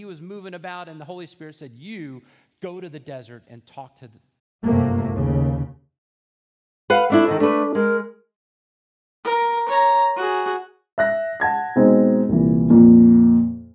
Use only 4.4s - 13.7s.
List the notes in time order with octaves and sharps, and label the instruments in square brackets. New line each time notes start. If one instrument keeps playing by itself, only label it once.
[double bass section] G1 F#2 C3 A3 A#3
D#2 C#3
[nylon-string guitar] B4 F5 F#5
[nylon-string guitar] A3 D4 E4 [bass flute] A4
[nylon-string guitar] D#3 D#5
[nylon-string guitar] A3 B4 [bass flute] D4
[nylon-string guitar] G#3 [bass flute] A#4
[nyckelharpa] A#4
C#5 A#5
F#4 G#4
[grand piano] E5 F#6 A#6
F#5 A5 G#6 A#6
B2 G#3 C4 D#4
C2 A#2 E3
F2 A#2 A#3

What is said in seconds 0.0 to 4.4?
was moving about, and the Holy Spirit said, You go to the desert and talk to, the,